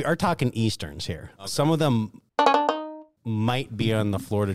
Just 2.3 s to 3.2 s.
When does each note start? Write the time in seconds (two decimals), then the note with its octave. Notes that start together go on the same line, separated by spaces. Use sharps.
2.39 D4
2.46 C#4
2.54 D4
2.69 D#4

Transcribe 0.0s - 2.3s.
are talking Easterns here. Some of them